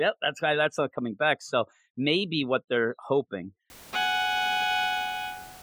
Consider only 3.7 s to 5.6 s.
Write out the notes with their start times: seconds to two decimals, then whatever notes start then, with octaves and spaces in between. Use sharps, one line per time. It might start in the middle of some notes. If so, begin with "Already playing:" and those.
3.93 F#5 G#5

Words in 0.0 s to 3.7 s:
Yep, that's why that's not coming back. So maybe what they're hoping,